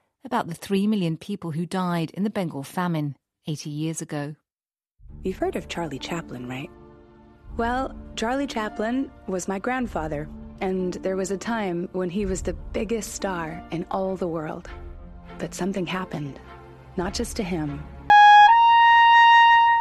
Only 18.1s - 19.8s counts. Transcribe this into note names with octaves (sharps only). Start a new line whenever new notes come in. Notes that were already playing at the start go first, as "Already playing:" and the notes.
Already playing: G#5
A#5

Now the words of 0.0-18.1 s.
about the three million people who died in the Bengal famine 80 years ago. You've heard of Charlie Chaplin, right? Well, Charlie Chaplin was my grandfather, and there was a time when he was the biggest star in all the world. But something happened, not just to him,